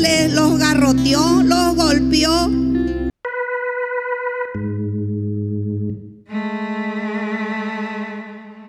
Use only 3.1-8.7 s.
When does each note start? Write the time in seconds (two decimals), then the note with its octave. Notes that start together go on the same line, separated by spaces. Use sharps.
3.25 B4
4.55 G#2
6.28 G#3 A3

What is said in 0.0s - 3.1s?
los garroteó, los golpeó.